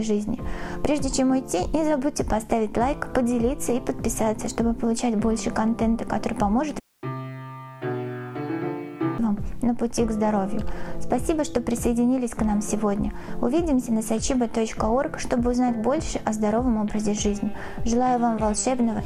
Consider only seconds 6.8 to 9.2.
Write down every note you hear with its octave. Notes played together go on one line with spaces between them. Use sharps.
C3
B2 D3
D3
E3
D3 F3
C3 E3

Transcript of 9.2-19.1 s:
вам на пути к здоровью. Спасибо, что присоединились к нам сегодня. Увидимся на sachiba.org, чтобы узнать больше о здоровом образе жизни. Желаю вам волшебного